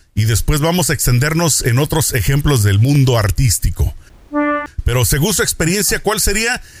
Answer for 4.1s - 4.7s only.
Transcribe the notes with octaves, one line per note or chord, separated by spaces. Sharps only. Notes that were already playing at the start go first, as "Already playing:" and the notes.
D4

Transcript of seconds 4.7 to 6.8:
Pero según su experiencia, ¿cuál sería,